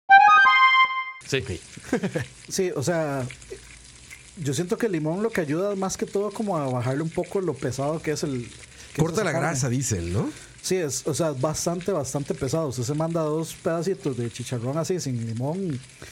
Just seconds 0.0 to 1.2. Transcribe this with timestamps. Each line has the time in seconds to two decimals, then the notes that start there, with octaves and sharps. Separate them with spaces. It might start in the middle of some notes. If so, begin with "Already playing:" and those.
0.10 G5
0.19 G#5
0.28 D#6
0.37 G6
0.46 C6